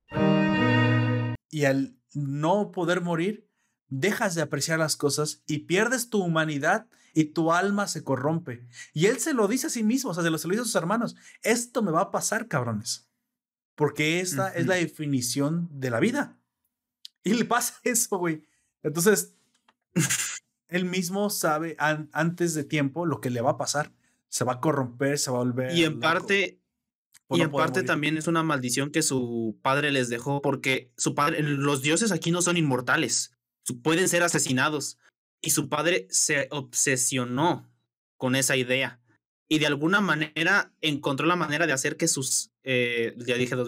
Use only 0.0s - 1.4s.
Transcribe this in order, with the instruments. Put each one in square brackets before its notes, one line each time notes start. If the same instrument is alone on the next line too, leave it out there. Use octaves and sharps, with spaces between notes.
[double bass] D#3 G3 [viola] D#4 A#5
[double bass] A#2 B3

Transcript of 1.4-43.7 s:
Y al no poder morir, dejas de apreciar las cosas y pierdes tu humanidad y tu alma se corrompe. Y él se lo dice a sí mismo, o sea, se lo, dice a sus hermanos. Esto me va a pasar, cabrones. Porque esta es la definición de la vida. Y le pasa eso, güey. Entonces, él mismo sabe antes de tiempo lo que le va a pasar. Se va a corromper, se va a volver. Y en parte, y en parte también es una maldición que su padre les dejó, porque su padre, los dioses aquí no son inmortales pueden ser asesinados. Y su padre se obsesionó con esa idea. Y de alguna manera encontró la manera de hacer que sus, eh, ya dije dos